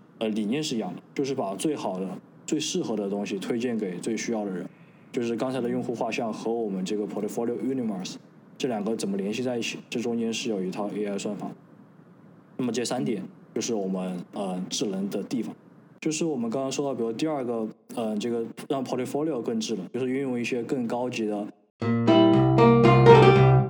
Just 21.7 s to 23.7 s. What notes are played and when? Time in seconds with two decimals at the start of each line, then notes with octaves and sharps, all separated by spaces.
21.82 A#2
22.07 G3 E4
22.33 C2
22.58 A#3
22.84 C2 F4
23.06 A#4
23.10 G3
23.15 A4
23.22 G4
23.36 C2